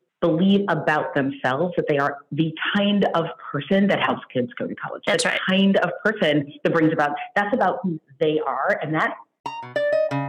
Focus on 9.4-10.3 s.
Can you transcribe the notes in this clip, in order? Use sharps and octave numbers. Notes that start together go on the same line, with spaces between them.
A#5
B2
D5
D#5
C#3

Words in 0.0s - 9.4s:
believe about themselves that they are the kind of person that helps kids go to college. That's the right. kind of person that brings about that's about who they are. And that